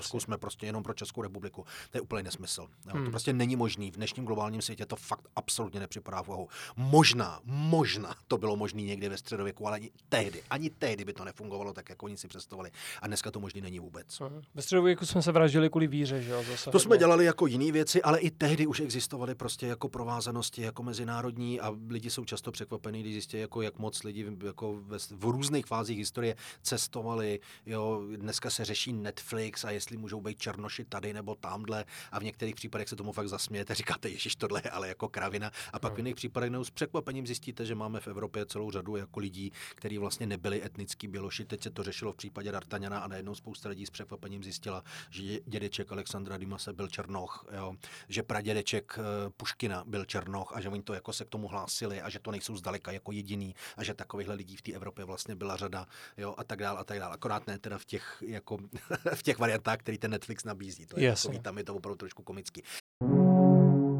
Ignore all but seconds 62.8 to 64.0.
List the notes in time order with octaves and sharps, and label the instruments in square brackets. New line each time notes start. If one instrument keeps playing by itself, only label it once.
[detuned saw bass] B2
[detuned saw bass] C#3 [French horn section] F#3